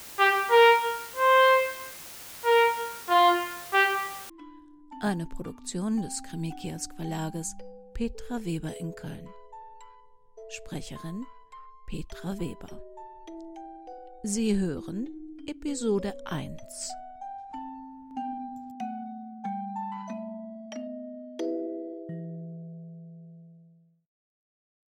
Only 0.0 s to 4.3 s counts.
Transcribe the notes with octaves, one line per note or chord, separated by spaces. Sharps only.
G4
A#4
C5
A#4
F4
G4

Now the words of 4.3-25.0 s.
Eine Produktion des Krimi-Kiosk Verlages Petra Weber in Köln. Sprecherin Petra Weber. Sie hören Episode 1.